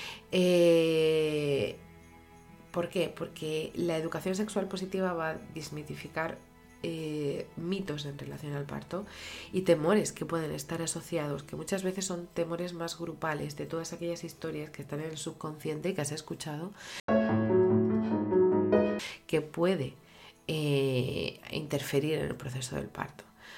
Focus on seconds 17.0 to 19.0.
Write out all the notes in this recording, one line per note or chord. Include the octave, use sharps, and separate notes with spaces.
A3 C#5 E5
A2
F#3
A2
A3
G#2
F#3
G#2
G#3 B4 D#5